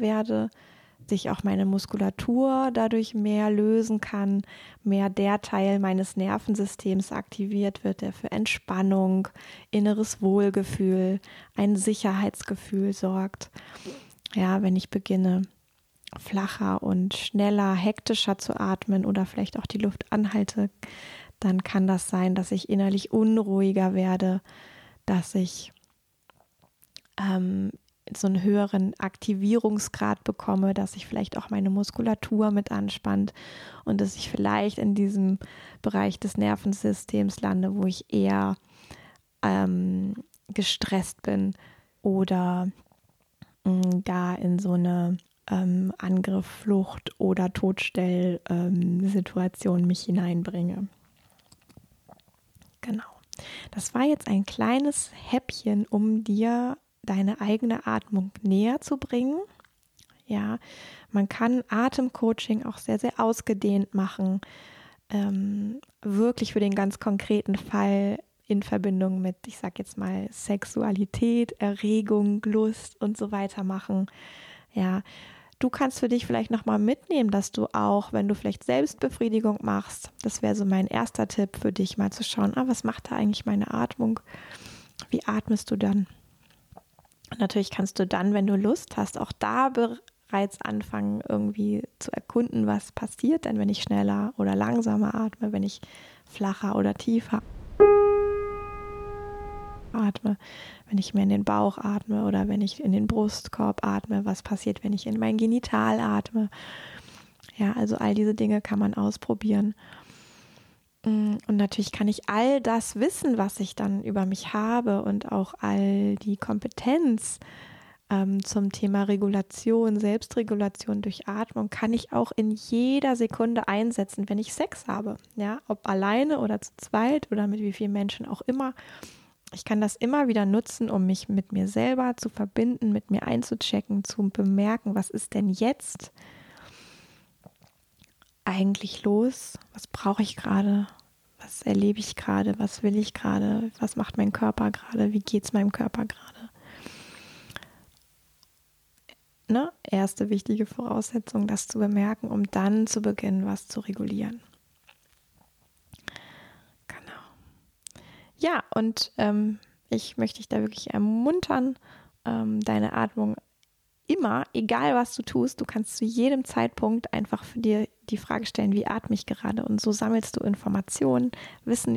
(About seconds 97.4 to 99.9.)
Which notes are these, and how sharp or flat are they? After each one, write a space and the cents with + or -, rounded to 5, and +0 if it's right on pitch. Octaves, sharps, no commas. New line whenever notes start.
G#4 -25